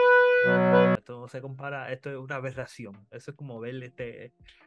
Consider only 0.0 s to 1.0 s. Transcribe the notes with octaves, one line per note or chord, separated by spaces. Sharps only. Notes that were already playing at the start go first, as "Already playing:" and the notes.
Already playing: B4
B2 F#3
B4